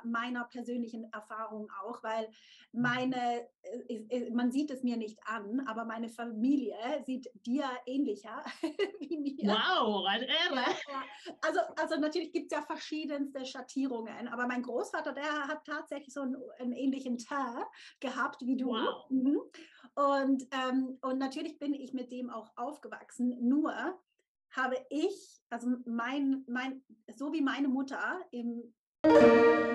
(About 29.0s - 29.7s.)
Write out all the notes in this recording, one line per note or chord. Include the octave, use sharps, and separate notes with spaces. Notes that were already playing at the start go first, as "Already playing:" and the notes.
D#4
A#4
D5
A#3